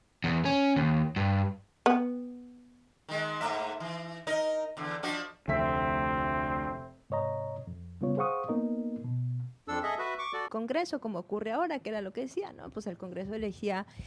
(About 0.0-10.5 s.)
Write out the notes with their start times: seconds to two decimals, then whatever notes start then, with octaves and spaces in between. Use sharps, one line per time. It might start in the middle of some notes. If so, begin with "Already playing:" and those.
0.24 E2
0.45 C#4
0.76 D#2
1.16 G2
1.86 B3
3.09 D#3 G#3
3.41 G#2 A3 E5
3.80 E3
4.27 D#4 A#4 D#5
4.77 E2 D3
5.03 F3 D4 F#4
5.48 F1 D2 C4 E5 B6
7.10 G#2 C3 C#5 D#5 A#5
7.67 F2
8.01 C#3 G3 B3 F4 C#5
8.17 G#4 C5 F5 F#5 C#6 D#6
8.48 A#3 B3 D#4 A#4 D#5
9.04 B2
9.68 F2 D4 A4 E6
9.83 G#4 A4 D#5 E5
9.99 F#4 B4 E5
10.19 C#6 D6
10.33 F#4 A4 D5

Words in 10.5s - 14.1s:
Congreso, como ocurre ahora, que era lo que decía, ¿no? Pues el Congreso elegía